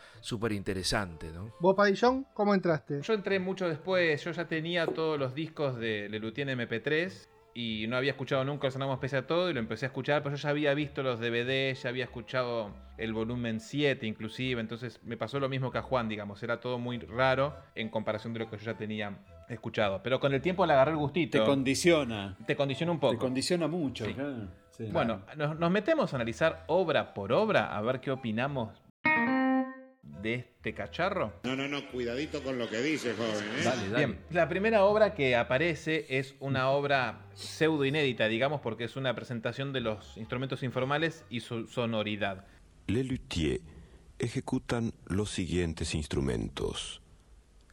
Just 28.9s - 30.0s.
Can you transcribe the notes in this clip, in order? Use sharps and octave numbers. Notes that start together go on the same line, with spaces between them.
D#4
A#3
C4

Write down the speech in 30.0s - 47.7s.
de este cacharro. No, no, no, cuidadito con lo que dice, joven. ¿eh? Bien, la primera obra que aparece es una obra pseudo inédita, digamos, porque es una presentación de los instrumentos informales y su sonoridad. Les luthiers ejecutan los siguientes instrumentos: